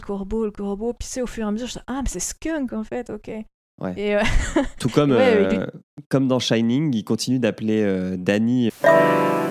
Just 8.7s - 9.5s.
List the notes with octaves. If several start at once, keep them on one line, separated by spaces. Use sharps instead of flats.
B2 D3 F3 G3 E4 D5 E5 D#6